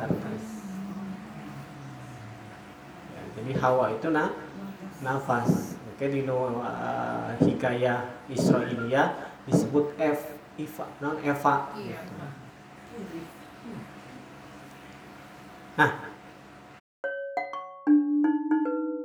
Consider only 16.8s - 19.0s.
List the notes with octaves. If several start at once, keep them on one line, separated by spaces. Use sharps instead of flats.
C#5
F#5
C#6
D4
D#4
D#4
B4